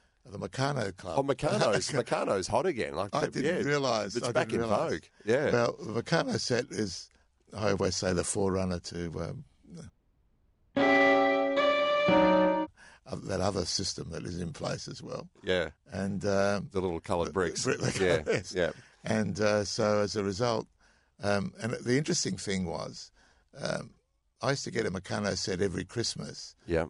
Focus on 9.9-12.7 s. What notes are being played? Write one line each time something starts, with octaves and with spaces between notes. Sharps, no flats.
C#4 G4 E5
D5
F#3 D4 D#4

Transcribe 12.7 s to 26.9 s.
that other system that is in place as well. yeah. And um, The little coloured bricks. Brick- yeah. yes. Yeah. And uh, so as a result, um, and the interesting thing was, um, I used to get a Meccano set every Christmas Yeah.